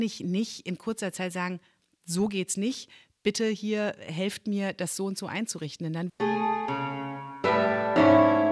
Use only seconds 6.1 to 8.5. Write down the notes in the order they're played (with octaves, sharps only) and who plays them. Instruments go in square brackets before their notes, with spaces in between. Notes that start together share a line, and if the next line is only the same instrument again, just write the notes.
[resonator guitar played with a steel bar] A3 G#4
C#3
[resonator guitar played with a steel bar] A2 G3 [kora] A4 B4 E5
[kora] G#2 A3 [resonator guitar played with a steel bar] C#4 D#4 E4